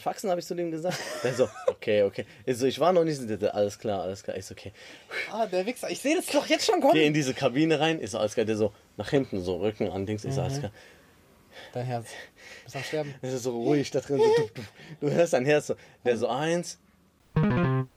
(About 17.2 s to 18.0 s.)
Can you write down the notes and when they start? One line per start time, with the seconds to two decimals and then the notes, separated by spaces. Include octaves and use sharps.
17.36 D#3
17.43 G#3
17.50 B2
17.57 F3
17.63 C3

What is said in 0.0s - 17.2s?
Faxen, habe ich zu dem gesagt. Der so, okay, okay. Ich so, ich war noch nicht so, der alles klar, alles klar. Ich so, okay. Ah, der Wichser. Ich sehe das doch jetzt schon kommen. Geh in diese Kabine rein, ist so, alles klar. Der so, nach hinten, so, Rücken an Dings, ist Mhm. alles klar. Dein Herz. Bist am Sterben. Es ist so ruhig da drin. So, du, du, du hörst dein Herz so. Der so, eins,